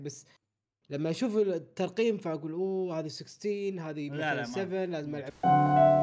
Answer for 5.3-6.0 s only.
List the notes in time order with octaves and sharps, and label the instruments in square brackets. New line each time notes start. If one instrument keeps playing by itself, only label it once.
[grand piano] D3 F#3 C4 F#5
F#5
E5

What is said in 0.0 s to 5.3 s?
بس لما أشوف الترقيم فأقول أوه هذه 16 هذه لا، لا، مثلا ما- 7 لازم ألعب